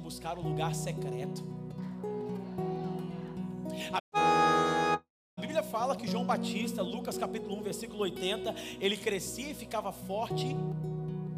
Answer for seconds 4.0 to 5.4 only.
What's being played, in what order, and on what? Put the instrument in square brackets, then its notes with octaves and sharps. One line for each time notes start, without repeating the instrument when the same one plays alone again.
[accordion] E2 D#3 E3 G#4 G#5 D#6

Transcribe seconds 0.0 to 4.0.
buscar o lugar secreto. A